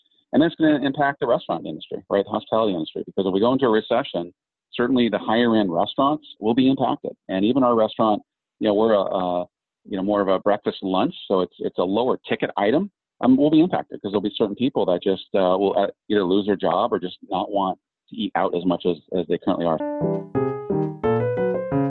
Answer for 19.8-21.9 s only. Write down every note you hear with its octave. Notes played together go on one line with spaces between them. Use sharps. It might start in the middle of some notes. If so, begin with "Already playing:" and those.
Already playing: D4
E3 G3
C3 G#4
D#3 G3
A#2 A4
B4
F#3 B4
C5
C#3